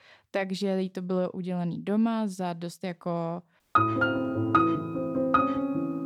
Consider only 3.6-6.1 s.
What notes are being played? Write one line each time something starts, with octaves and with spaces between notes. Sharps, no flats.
A2 D#6
C4
F6
C4
A2
E3 D#6
E3
C4
C4
C#4 D#6
C#4
E3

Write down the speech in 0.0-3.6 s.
takže jí to bylo udělané doma za dost jako